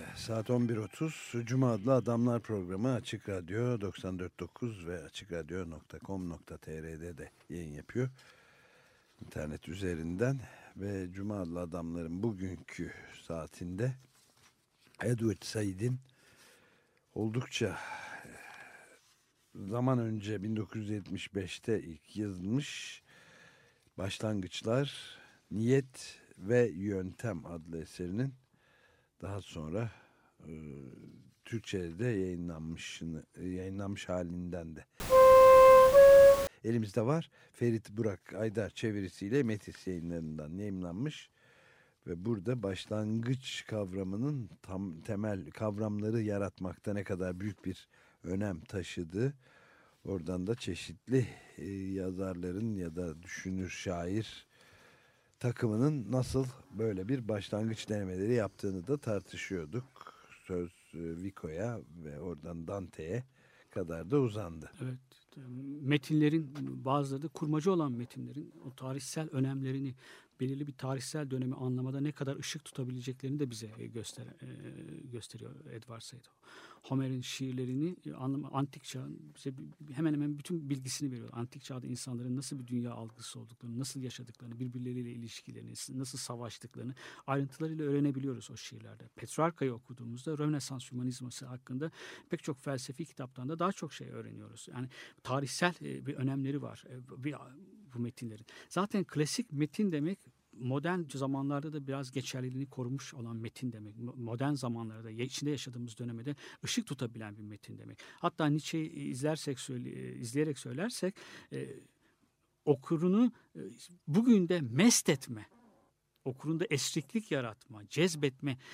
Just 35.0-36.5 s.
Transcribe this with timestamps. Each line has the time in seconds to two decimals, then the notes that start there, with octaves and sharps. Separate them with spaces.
35.12 C5
35.94 C#5